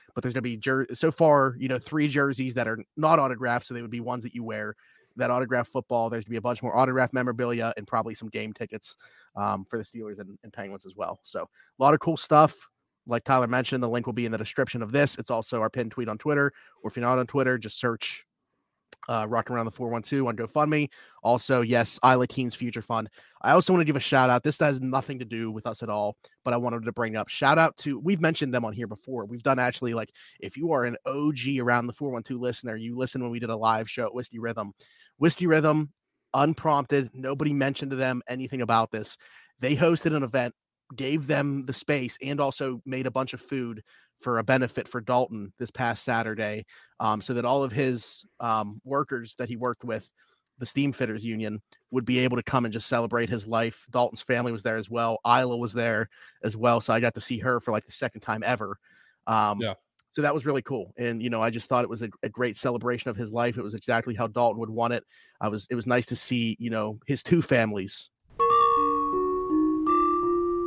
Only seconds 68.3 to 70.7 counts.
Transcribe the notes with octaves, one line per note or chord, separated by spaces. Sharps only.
A#4 C#6
D6
C#6
D4
F#4
D#4
F4 D6
F4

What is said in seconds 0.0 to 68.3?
But there's going to be jer- so far, you know, three jerseys that are not autographed, so they would be ones that you wear. That autograph football. There's going to be a bunch more autograph memorabilia and probably some game tickets um, for the Steelers and, and Penguins as well. So a lot of cool stuff like Tyler mentioned, the link will be in the description of this. It's also our pinned tweet on Twitter, or if you're not on Twitter, just search uh, rocking around the 412 on GoFundMe. Also, yes, Isla Keane's Future Fund. I also want to give a shout out. This has nothing to do with us at all, but I wanted to bring up shout out to we've mentioned them on here before. We've done actually like if you are an OG around the 412 listener, you listen when we did a live show at Whiskey Rhythm. Whiskey Rhythm, unprompted, nobody mentioned to them anything about this. They hosted an event, gave them the space, and also made a bunch of food for a benefit for Dalton this past Saturday, um, so that all of his um, workers that he worked with, the Steam Fitters Union, would be able to come and just celebrate his life. Dalton's family was there as well. Isla was there as well, so I got to see her for like the second time ever. Um, yeah. So that was really cool, and you know, I just thought it was a, a great celebration of his life. It was exactly how Dalton would want it. I was, it was nice to see, you know, his two families,